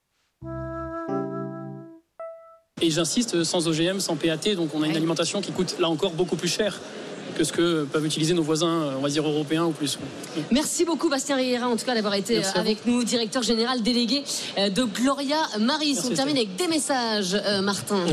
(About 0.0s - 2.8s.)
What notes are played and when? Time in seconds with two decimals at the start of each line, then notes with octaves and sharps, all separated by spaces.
0.42 C2 E4
1.08 C#3 G3 G4
2.20 E5